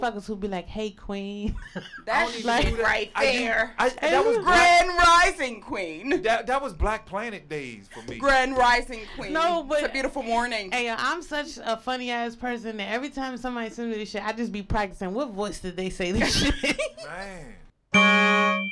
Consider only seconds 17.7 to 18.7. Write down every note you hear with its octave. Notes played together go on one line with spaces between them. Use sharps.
G3 G#3 C#5 D#5 D7 G7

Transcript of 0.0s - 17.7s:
motherfuckers who be like, "Hey, queen." That's even like- that. right I do- there. I, that was black, Grand Rising Queen. that, that was Black Planet days for me. Grand Rising Queen. No, but- it's a beautiful morning. hey, I'm such a funny ass person that every time somebody sends me this shit, I just be practicing. What voice did they say this shit? Man,